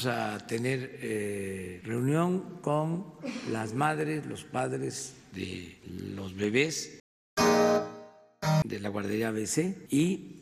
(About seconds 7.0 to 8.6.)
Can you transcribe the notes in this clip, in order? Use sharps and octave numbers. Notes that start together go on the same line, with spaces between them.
A#1 A#2 G#3 D#4 G4
D#3 G3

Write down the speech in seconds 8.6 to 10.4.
de la guardería ABC y